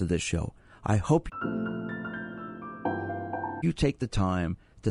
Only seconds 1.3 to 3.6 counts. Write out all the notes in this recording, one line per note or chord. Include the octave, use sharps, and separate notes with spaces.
E6
C2 A#2 F3 A3 F6
F6
A6
F6
G6
E6
D6
G2 E3 A#3 D4 F4 G5
F5
G5
A5